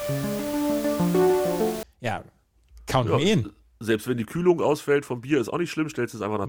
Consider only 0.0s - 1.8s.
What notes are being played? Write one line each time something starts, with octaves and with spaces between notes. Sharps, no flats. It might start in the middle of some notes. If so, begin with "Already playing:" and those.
Already playing: D5
C#3
G#3
D4
D4
A3
D4
F3
D4 F#4
D4
F3
A3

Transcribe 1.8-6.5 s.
Ja, count Ja, me in. Selbst wenn die Kühlung ausfällt vom Bier, ist auch nicht schlimm, stellst es einfach nach